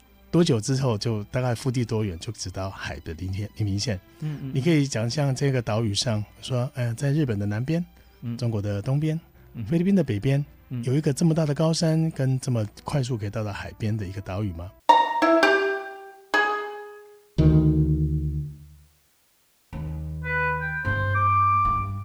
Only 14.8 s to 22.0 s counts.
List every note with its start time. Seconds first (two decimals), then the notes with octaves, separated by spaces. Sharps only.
14.89 A#5
15.22 E4
15.43 G4
16.34 G#4
17.38 D2 D#3
19.73 D#2
20.24 B4
20.61 G5
20.85 G2 A#3 C5
21.15 D6
21.65 G2